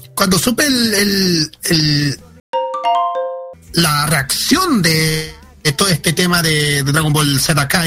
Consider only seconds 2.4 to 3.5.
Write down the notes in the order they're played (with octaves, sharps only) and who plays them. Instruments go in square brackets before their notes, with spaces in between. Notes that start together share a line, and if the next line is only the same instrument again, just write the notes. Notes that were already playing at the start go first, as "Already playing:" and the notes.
[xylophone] C5 A#5
D6
F5 A#5
C6
C5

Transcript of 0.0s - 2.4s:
cuando supe el, el,